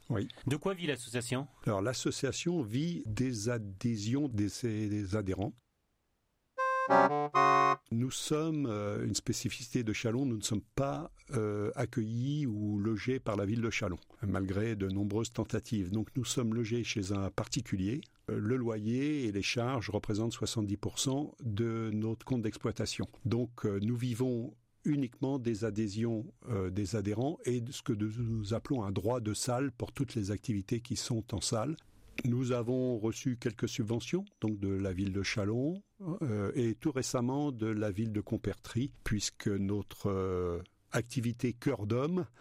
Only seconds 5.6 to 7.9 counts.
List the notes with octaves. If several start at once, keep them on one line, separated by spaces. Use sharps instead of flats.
C5
C3 F#3 G3 C#4 G4
D3
C#3 F#4 C6 D#6